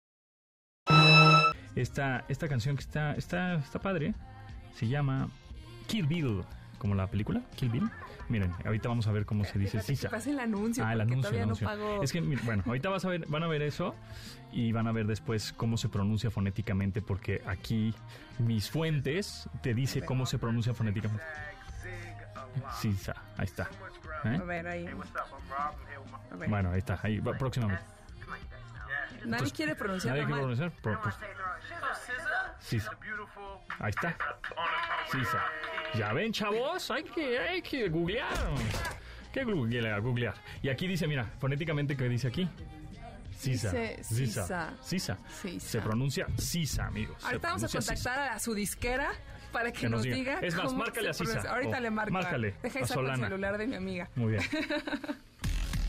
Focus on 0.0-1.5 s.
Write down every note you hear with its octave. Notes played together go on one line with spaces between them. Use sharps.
D#3 E6